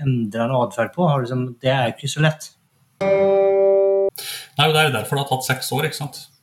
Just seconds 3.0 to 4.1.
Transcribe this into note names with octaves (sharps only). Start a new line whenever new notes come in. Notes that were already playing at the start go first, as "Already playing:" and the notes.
G3